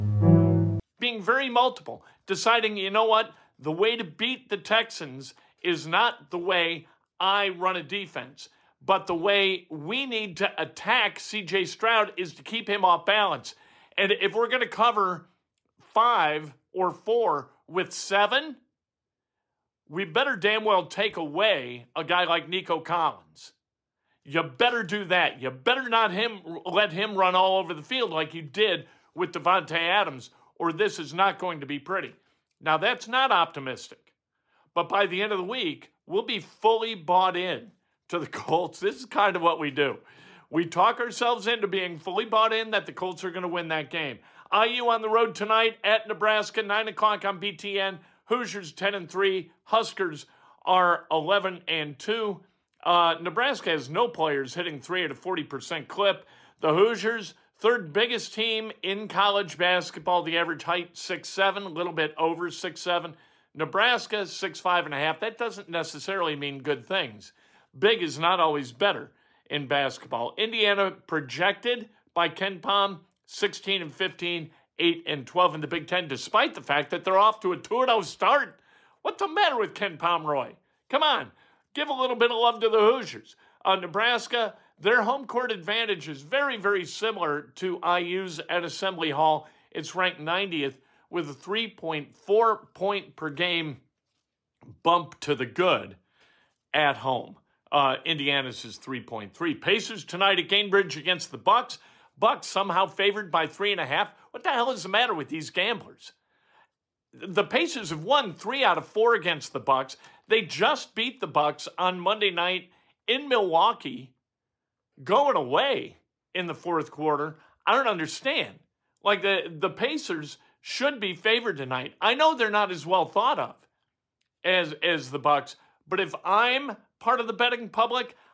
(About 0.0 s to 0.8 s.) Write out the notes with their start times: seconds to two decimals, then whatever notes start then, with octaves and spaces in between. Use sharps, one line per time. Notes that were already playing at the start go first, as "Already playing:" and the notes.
Already playing: G#2
0.22 E3 F#3